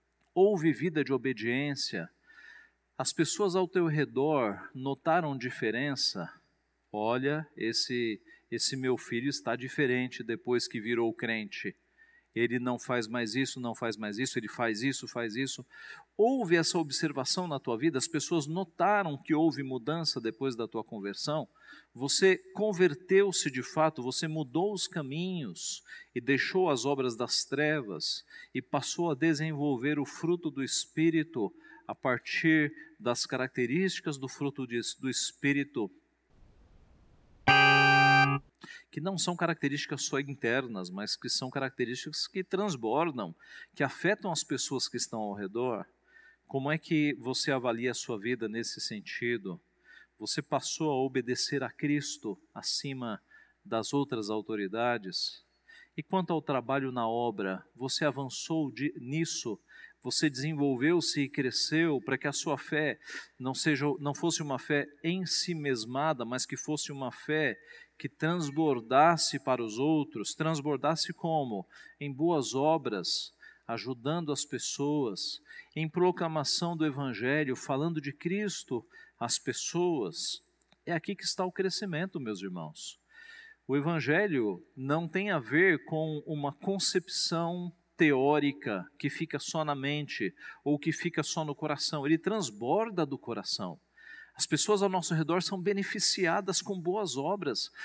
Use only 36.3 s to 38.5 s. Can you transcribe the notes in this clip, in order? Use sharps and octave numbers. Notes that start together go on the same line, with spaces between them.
C#3 G4 G#4 G5